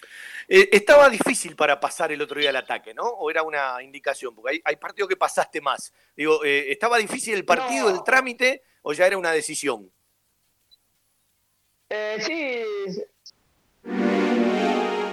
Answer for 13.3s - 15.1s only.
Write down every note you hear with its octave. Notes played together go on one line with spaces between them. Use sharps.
G3 A#3 B3 D4 F4 F#4
F#4 G#4 A4 D#5 F5 G5
G#4 A#4